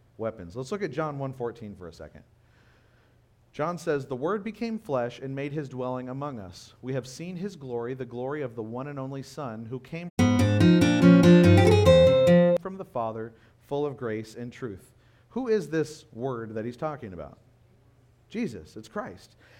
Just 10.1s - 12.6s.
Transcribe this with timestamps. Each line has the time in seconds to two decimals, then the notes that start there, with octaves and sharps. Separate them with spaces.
10.19 G#2 B3
10.39 G#2 D4
10.60 F3 D#4
10.81 A#2 D4
11.02 F3 C#4
11.23 F3 D4
11.43 G2 D#4
11.57 G4
11.65 G2 A4
11.71 G#4
11.85 E2 C5
12.07 C3
12.27 F3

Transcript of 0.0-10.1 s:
weapons. Let's look at John 1.14 for a second. John says, The Word became flesh and made his dwelling among us. We have seen his glory, the glory of the one and only Son, who came